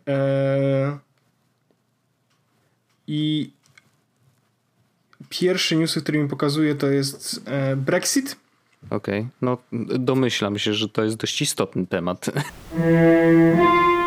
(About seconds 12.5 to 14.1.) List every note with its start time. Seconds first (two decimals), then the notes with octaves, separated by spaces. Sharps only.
12.72 E3
13.55 F4